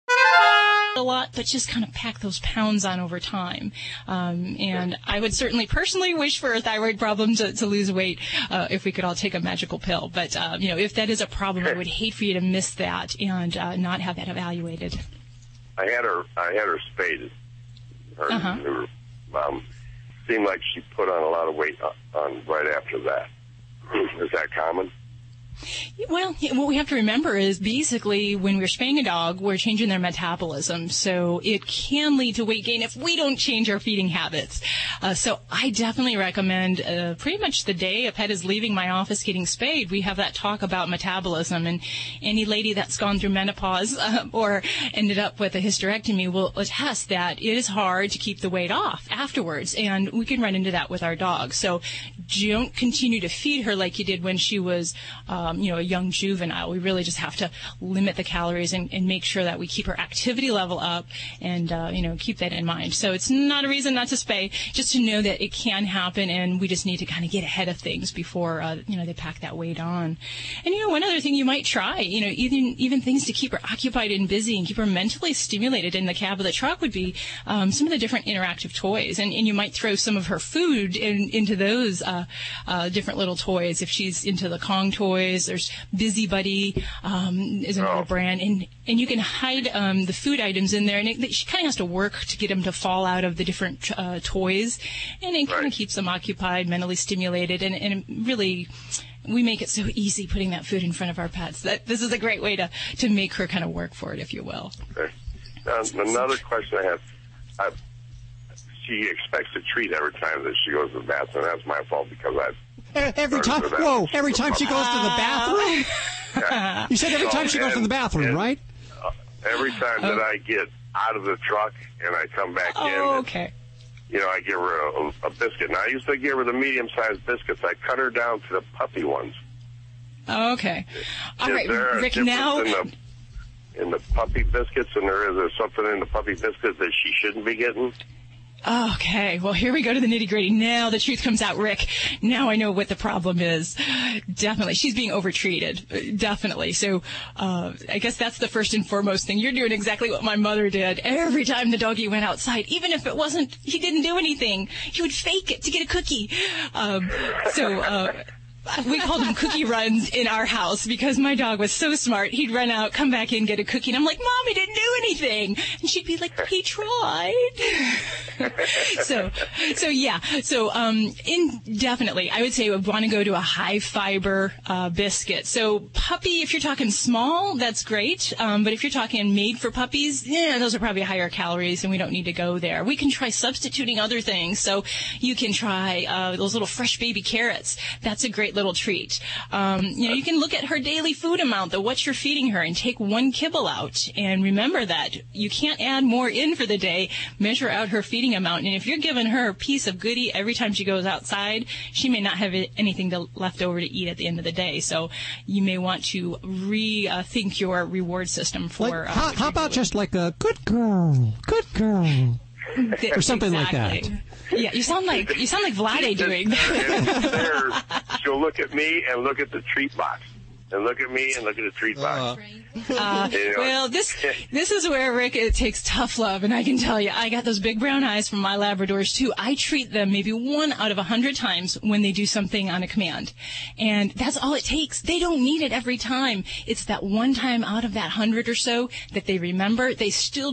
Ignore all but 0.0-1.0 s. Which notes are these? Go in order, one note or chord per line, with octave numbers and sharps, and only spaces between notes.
B4
C5
A5
F5
G#4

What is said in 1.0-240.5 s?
a lot, but just kind of pack those pounds on over time. Um, and I would certainly personally wish for a thyroid problem to, to lose weight uh, if we could all take a magical pill. But uh, you know, if that is a problem, I would hate for you to miss that and uh, not have that evaluated. I had her, I had her spaded. Her, Uh-huh. her um, seemed like she put on a lot of weight on, on right after that. Is that common? Well, what we have to remember is basically when we're spaying a dog, we're changing their metabolism. So it can lead to weight gain if we don't change our feeding habits. Uh, so I definitely recommend uh, pretty much the day a pet is leaving my office getting spayed, we have that talk about metabolism. And any lady that's gone through menopause uh, or ended up with a hysterectomy will attest that it is hard to keep the weight off afterwards. And we can run into that with our dog. So don't continue to feed her like you did when she was, um, you know, a young juvenile. We really just have to limit the calories and, and make sure that we keep her activity level up and, uh, you know, keep that in mind. So it's not a reason not to spay, just to know that it can happen and we just need to kind of get ahead of things before, uh, you know, they pack that weight on. And, you know, one other thing you might try, you know, even, even things to keep her occupied and busy and keep her mentally stimulated in the cab of the truck would be, um, some of the different interactive toys. And, and you might throw some of her food in, into those, uh, uh, different little toys. If she's into the Kong toys, there's Busy Buddy, um, is another brand. And, and you can hide, um, the food items in there. And it, she kind of has to work to get them to fall out of the different, uh, toys. And it kind of keeps them occupied, mentally stimulated. And, and really, we make it so easy putting that food in front of our pets. That this is a great way to, to make her kind of work for it, if you will. Okay. Another question I have. I, she expects a treat every time that she goes to the bathroom. That's my fault because I. Every time, Started whoa! Every time she goes to the bathroom. You said every time she goes to the bathroom, right? Uh, every time that I get out of the truck and I come back oh, in, Oh, okay. you know, I give her a, a biscuit. Now I used to give her the medium-sized biscuits. I cut her down to the puppy ones. Oh, okay. All is right, there Rick. difference Now, in the, in the puppy biscuits, and there is there something in the puppy biscuits that she shouldn't be getting? Okay, well, here we go to the nitty gritty. Now the truth comes out, Rick. Now I know what the problem is. Definitely. She's being overtreated. Definitely. So, uh, I guess that's the first and foremost thing. You're doing exactly what my mother did. Every time the doggy went outside, even if it wasn't, he didn't do anything, he would fake it to get a cookie. Um, so, uh, we called them cookie runs in our house because my dog was so smart. He'd run out, come back in, get a cookie, and I'm like, "Mom, he didn't do anything," and she'd be like, "He tried." so, so yeah, so um, indefinitely, I would say would want to go to a high fiber uh, biscuit. So puppy, if you're talking small, that's great, um, but if you're talking made for puppies, yeah, those are probably higher calories, and we don't need to go there. We can try substituting other things. So you can try uh, those little fresh baby carrots. That's a great little treat. Um, you know, you can look at her daily food amount, the what you're feeding her, and take one kibble out. And remember that you can't add more in for the day. Measure out her feeding amount, and if you're giving her a piece of goodie every time she goes outside, she may not have anything to, left over to eat at the end of the day. So you may want to rethink your reward system for. Like, uh, how, how about just like a good girl, good girl, or something like that? Yeah, you sound like you sound like Vladi doing that. There, she'll look at me and look at the treat box, and look at me and look at the treat box. Uh, You know, well, this this is where Rick it takes tough love, and I can tell you, I got those big brown eyes from my Labradors too. I treat them maybe one out of a hundred times when they do something on a command, and that's all it takes. They don't need it every time. It's that one time out of that hundred or so that they remember. They still